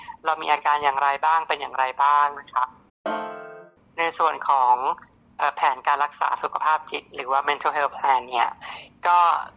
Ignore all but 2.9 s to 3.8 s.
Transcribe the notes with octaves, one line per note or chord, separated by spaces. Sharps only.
D#3 F3 A3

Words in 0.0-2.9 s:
เรามีอาการอย่างไรบ้างเป็นอย่างไรบ้างนะครับ